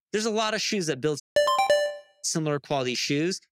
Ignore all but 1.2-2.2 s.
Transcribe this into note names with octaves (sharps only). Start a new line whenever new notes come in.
D5
C6
G5
D5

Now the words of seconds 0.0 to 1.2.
there's a lot of shoes that build